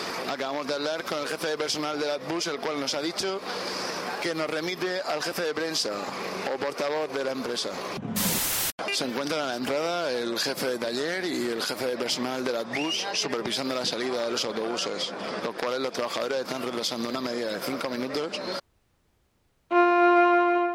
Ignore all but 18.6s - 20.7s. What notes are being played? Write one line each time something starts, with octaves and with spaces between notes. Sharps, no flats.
F4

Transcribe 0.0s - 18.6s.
Acabamos de hablar con el jefe de personal del Atbus, el cual nos ha dicho que nos remite al jefe de prensa o portavoz de la empresa. Se encuentran a la entrada el jefe de taller y el jefe de personal del Atbus supervisando la salida de los autobuses, los cuales los trabajadores están retrasando una medida de 5 minutos